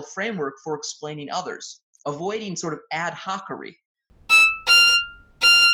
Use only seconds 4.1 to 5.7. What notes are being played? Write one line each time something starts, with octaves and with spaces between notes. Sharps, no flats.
E6
F6
F6